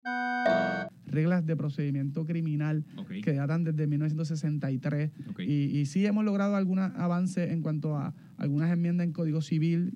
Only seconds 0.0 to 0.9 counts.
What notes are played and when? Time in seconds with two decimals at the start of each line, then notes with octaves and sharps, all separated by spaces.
0.05 B3 F#5 G6
0.46 C2 F2 E5